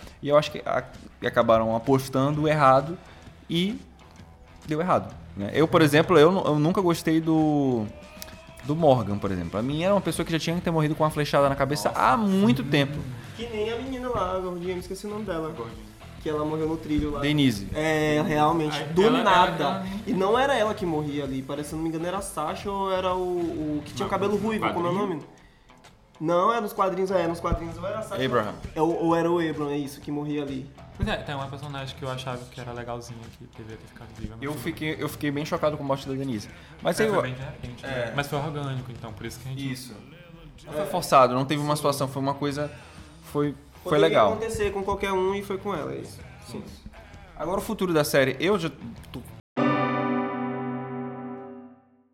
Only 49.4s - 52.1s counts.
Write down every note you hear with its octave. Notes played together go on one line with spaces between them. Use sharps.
G2 C3 B3 C#4 D5 D6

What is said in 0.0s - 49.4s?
E eu acho que a, acabaram apostando errado e deu errado. Né? Eu, por exemplo, eu, eu nunca gostei do do Morgan, por exemplo. A mim era uma pessoa que já tinha que ter morrido com uma flechada na cabeça Nossa. há muito tempo. Que nem a menina lá, a gordinha, esqueci o nome dela. Gordinha que ela morreu no trilho lá. Denise. É, realmente, do ela, nada. Ela, ela, e não era ela que morria ali, parece, se não me engano, era a Sasha ou era o, o que tinha o cabelo ruivo, como é o nome? Não, é nos quadrinhos, é, nos quadrinhos ou era a Sasha. Abraham. É, ou, ou era o Abraham, é isso, que morria ali. Pois é, tem uma personagem que eu achava que era legalzinha que deveria ter ficado viva. Eu fiquei, eu fiquei bem chocado com a morte da Denise. Mas é, eu... foi bem de repente, é. né? Mas foi orgânico, então, por isso que a gente... Isso. Não foi forçado, não teve uma situação, foi uma coisa... Foi, foi legal. acontecer com qualquer um e foi com ela, é isso. Sim. Agora o futuro da série, eu já tô